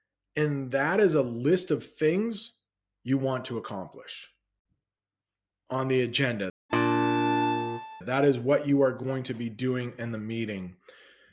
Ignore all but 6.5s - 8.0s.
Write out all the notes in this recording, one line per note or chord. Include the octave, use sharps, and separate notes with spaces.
A#2 D4 A5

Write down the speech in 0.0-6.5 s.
and that is a list of things you want to accomplish on the agenda.